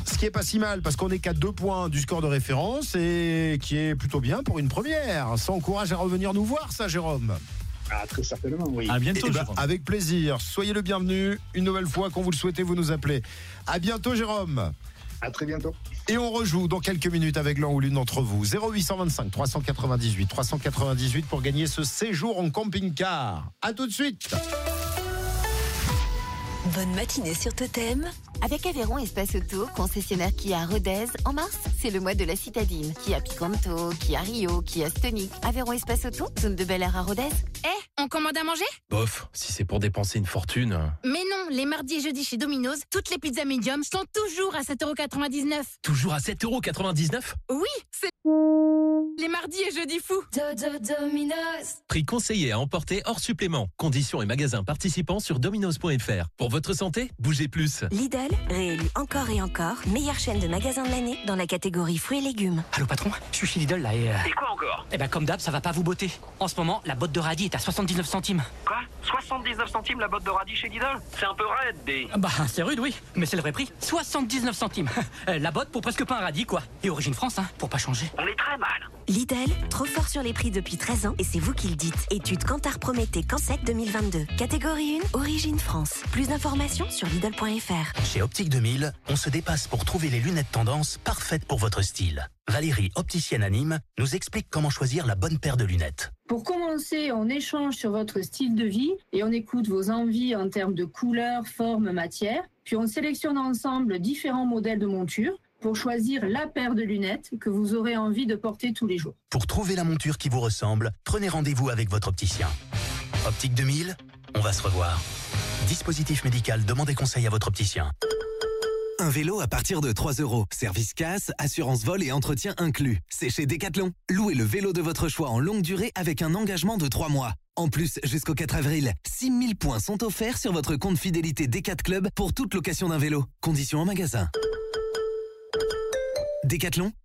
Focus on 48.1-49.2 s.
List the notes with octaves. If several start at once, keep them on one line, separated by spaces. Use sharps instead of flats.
D#4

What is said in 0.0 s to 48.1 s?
Ce qui est pas si mal, parce qu'on est qu'à deux points du score de référence et qui est plutôt bien pour une première. Ça encourage à revenir nous voir, ça, Jérôme. Ah, très certainement, oui. À bientôt, Eh ben, Jérôme. avec plaisir. Soyez le bienvenu. Une nouvelle fois, quand vous le souhaitez, vous nous appelez. À bientôt, Jérôme. À très bientôt. Et on rejoue dans quelques minutes avec l'un ou l'une d'entre vous. 0825 398 398 pour gagner ce séjour en camping-car. À tout de suite. Bonne matinée sur Totem. Avec Aveyron Espace Auto, concessionnaire qui à Rodez, en mars, c'est le mois de la citadine. Qui a Picanto, qui a Rio, qui a Stonic. Aveyron Espace Auto, zone de Bel Air à Rodez. Eh, on commande à manger? Bof, si c'est pour dépenser une fortune. Mais non, les mardis et jeudis chez Domino's, toutes les pizzas medium sont toujours à 7,99€. Toujours à 7,99€ Oui, c'est